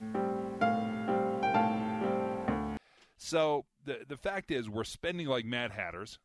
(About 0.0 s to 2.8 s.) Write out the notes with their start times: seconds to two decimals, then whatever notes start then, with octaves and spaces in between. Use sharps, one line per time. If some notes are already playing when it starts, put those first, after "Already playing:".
Already playing: A2
0.14 G3 C4
0.61 A2 F5
1.08 G3 C4
1.43 G5
1.54 A2 F5 A5
2.01 G3 C4
2.48 D2